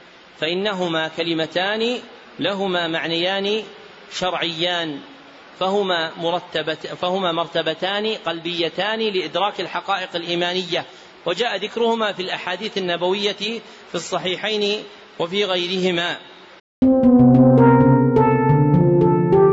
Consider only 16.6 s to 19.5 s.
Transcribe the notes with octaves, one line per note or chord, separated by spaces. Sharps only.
C4
B3
C3
C4
A#4
C#3
A4
D3
F3
A4
G4